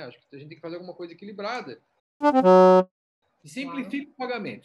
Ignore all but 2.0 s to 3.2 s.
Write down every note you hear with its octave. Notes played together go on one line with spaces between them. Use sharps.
D4
C4
F#3